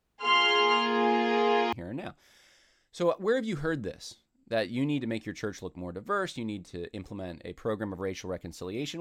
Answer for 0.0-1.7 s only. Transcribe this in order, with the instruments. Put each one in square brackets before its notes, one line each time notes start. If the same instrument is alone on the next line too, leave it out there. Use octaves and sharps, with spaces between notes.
[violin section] A#3 F4 G#4 C6 F6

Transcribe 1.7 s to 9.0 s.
here and now. So, uh, where have you heard this? That you need to make your church look more diverse, you need to implement a program of racial reconciliation.